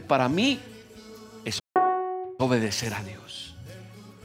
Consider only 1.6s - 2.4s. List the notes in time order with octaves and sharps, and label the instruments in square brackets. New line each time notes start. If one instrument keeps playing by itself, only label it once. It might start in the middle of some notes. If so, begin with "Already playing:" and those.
[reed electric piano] F#4